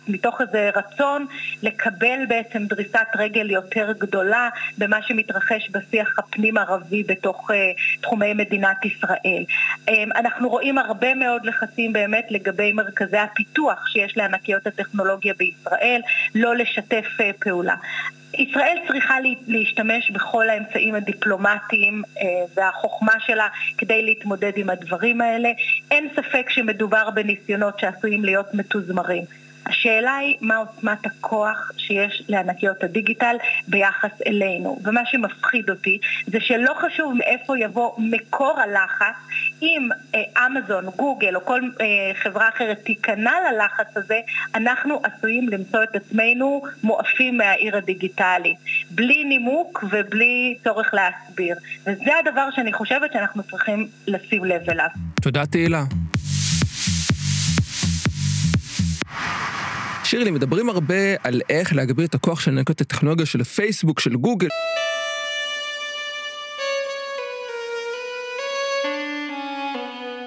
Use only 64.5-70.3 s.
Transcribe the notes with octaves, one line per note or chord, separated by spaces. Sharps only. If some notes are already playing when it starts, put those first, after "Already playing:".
Already playing: E5
D5
C#5
C#5
B4
A#4
B4
C#5
D4
C#4
B3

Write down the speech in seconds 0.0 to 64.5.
מתוך איזה רצון לקבל בעצם דריסת רגל יותר גדולה במה שמתרחש בשיח הפנים ערבי בתוך uh, תחומי מדינת ישראל. Um, אנחנו רואים הרבה מאוד לחצים באמת לגבי מרכזי הפיתוח שיש לענקיות הטכנולוגיה בישראל, לא לשתף פעולה. ישראל צריכה להשתמש בכל האמצעים הדיפלומטיים אה, והחוכמה שלה כדי להתמודד עם הדברים האלה. אין ספק שמדובר בניסיונות שעשויים להיות מתוזמרים. השאלה היא מה עוצמת הכוח שיש לענקיות הדיגיטל ביחס אלינו. ומה שמפחיד אותי זה שלא חשוב מאיפה יבוא מקור הלחץ, אם אה, אמזון, גוגל או כל אה, חברה אחרת תיכנע ללחץ הזה, אנחנו עשויים למצוא את עצמנו מואפים מהעיר הדיגיטלית. בלי נימוק ובלי צורך להסביר. וזה הדבר שאני חושבת שאנחנו צריכים לשים לב אליו. תודה תהילה. שירלי, מדברים הרבה על איך להגביר את הכוח של ענקות הטכנולוגיה של פייסבוק, של גוגל,